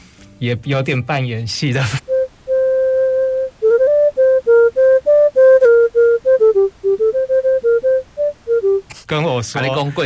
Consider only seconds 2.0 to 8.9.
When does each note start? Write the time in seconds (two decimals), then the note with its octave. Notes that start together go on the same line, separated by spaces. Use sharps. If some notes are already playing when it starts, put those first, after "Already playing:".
2.09 C5
2.48 C5
3.62 A4
3.71 A#4
3.79 C5
3.87 D5
4.17 C5
4.47 A#4
4.76 C5
5.06 D5
5.36 C5
5.61 C5
5.65 A#4
5.95 A#4
6.25 C5
6.40 A4
6.55 G4
6.84 G4
6.99 A4
7.14 C5
7.29 C5
7.43 C5
7.63 A#4
7.83 C5
8.18 D5
8.48 A#4
8.62 G4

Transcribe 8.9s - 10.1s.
跟我说，